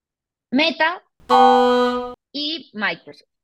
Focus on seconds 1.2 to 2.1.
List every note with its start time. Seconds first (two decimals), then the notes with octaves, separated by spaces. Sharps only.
1.31 B3 G5 A5 C#6
1.69 D#6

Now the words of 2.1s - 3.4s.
y Microsoft.